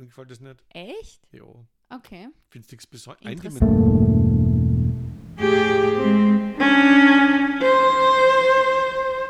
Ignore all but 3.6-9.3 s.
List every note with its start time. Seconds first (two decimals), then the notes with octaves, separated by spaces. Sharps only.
3.61 E1 G2 A3 A#3
5.38 A2 A3 G4 G#4
5.99 G#3 C4
6.57 C#4 D4
7.62 C5